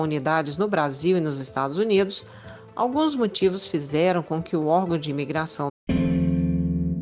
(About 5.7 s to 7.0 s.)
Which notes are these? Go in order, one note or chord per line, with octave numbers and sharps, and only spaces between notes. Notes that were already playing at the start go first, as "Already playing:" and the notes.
D#2 F3 A3 C4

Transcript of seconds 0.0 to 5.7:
unidades no Brasil e nos Estados Unidos, alguns motivos fizeram com que o órgão de imigração